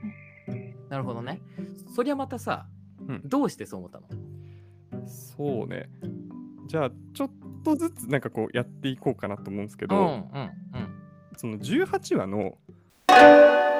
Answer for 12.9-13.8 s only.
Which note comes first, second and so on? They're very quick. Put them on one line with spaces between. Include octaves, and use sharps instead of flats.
F#4 G#4 B3 D4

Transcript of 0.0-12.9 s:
うん。なるほどね。そりゃまたさ、うんどうしてそう思ったの？そうね。じゃあちょっとずつなんかこうやっていこうかなと思うんですけど、うんうんうん。その18話の